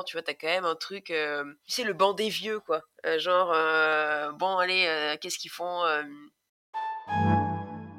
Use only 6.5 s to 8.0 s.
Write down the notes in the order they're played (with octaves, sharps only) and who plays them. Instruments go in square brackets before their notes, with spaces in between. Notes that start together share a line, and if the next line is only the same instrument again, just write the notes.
[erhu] A5
[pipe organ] G2 E3 A3 [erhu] G#5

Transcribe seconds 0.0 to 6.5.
Tu vois, t'as quand même un truc, tu sais, le banc des vieux, quoi. Genre, bon, allez, qu'est-ce qu'ils font